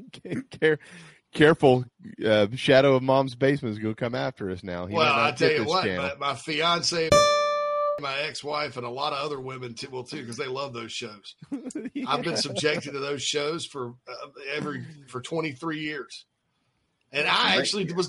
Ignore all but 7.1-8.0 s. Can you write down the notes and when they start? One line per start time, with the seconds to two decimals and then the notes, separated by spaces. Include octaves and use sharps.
7.12 D5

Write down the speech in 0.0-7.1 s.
Care, careful, uh, Shadow of Mom's Basement is going to come after us now. He well, I tell you what, my, my fiance,